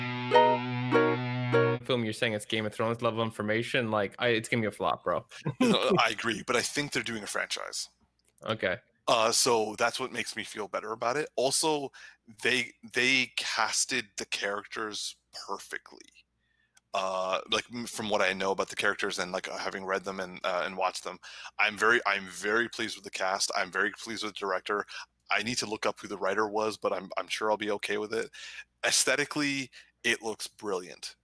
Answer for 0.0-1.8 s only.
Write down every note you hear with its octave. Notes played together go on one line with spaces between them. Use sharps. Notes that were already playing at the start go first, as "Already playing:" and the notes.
Already playing: B2
G#4 B4 D#5 A#5
D#4 F#4 A#4 C#5
D#4 F#4 A#4 C#5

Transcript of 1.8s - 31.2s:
film, you're saying it's Game of Thrones level information. Like, I, it's going to be a flop, bro. I agree, but I think they're doing a franchise. Okay. Uh, so that's what makes me feel better about it. Also, they they casted the characters perfectly. Uh, like from what I know about the characters and like uh, having read them and uh, and watched them, I'm very I'm very pleased with the cast. I'm very pleased with the director. I need to look up who the writer was, but I'm I'm sure I'll be okay with it. Aesthetically, it looks brilliant.